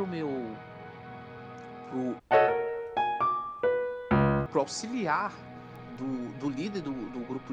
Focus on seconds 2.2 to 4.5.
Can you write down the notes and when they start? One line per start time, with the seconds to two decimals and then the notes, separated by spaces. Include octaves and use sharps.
2.31 A4 C#5 D#5 F#5 A5
2.48 A#4
2.97 G#5
3.21 D6
3.63 B4
4.11 C#2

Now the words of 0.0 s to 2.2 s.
meu. pro,